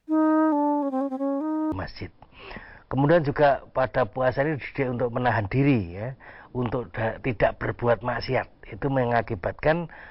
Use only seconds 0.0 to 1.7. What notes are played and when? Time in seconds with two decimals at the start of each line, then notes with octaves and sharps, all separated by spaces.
0.08 D#4
0.52 D4
0.82 C#4
0.91 C4
1.01 C#4
1.10 C4
1.18 C#4
1.41 D#4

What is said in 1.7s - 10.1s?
masjid. Kemudian juga pada puasa ini dididik untuk menahan diri ya, untuk tidak berbuat maksiat. Itu mengakibatkan